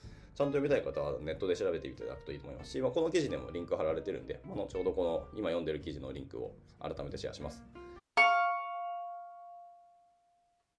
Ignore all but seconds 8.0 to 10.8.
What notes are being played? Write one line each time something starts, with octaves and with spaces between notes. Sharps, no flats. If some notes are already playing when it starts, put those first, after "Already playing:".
F5 C#6